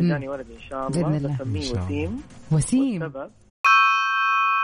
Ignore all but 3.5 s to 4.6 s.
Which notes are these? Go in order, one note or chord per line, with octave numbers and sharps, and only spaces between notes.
C#6 E6 G6 D#7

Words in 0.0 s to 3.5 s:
جاني ولد إن شاء الله بسميه شاء الله. وسيم. وسيم والسبب